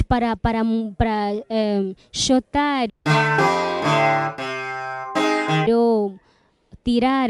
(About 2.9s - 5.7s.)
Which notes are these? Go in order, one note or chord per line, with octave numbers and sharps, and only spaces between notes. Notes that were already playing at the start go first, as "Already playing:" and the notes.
D3 A3
F2 F3 G4
A2 D3
C3
G#3 C4 D#4
D#3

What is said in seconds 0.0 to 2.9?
para, para, para eh, chotar